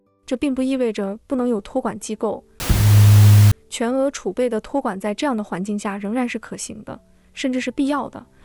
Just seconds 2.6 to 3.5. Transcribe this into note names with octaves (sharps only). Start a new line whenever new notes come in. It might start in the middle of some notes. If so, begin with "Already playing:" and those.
G#2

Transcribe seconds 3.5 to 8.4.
全额储备的托管在这样的环境下仍然是可行的，甚至是必要的，